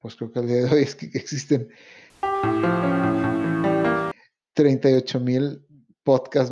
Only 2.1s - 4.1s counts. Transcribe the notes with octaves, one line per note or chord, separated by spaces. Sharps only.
G4
A2
F3
C#4
A2
A2
E3
G3
A#3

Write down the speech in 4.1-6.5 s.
38 mil podcasts